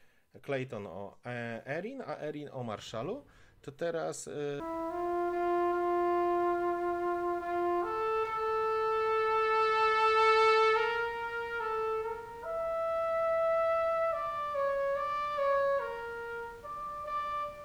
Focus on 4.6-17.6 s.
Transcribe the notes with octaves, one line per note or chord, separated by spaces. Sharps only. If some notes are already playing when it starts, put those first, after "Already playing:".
Already playing: E4
F4
F4
F4
F4
A4
A4
A#4
A4
A#4
E5
D5
C#5
D5
C#5
A#4
D5
D5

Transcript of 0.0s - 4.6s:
Clayton o Erin, a Erin o Marshallu. To teraz